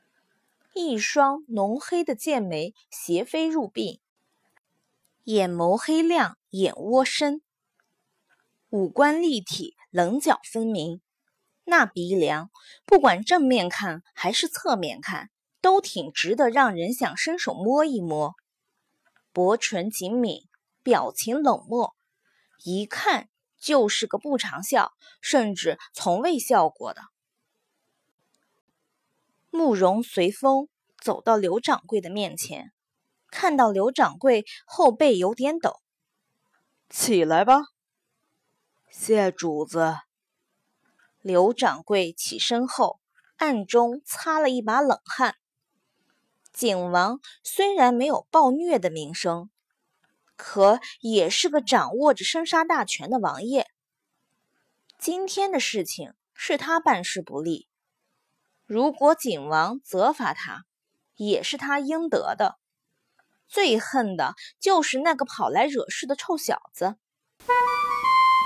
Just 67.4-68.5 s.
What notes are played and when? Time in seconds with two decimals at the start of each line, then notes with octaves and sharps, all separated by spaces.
67.49 B4
67.67 D6
67.90 C#6
68.04 C6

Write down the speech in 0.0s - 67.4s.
一双浓黑的剑眉斜飞入鬓，眼眸黑亮，眼窝深，五官立体，棱角分明。那鼻梁，不管正面看还是侧面看。都挺直的，让人想伸手摸一摸。薄唇紧抿，表情冷漠，一看就是个不常笑，甚至从未笑过的。慕容随风走到刘掌柜的面前，看到刘掌柜后背有点抖，起来吧，谢主子。刘掌柜起身后，暗中擦了一把冷汗。景王虽然没有暴虐的名声，可也是个掌握着生杀大权的王爷。今天的事情是他办事不力，如果景王责罚他，也是他应得的。最恨的就是那个跑来惹事的臭小子，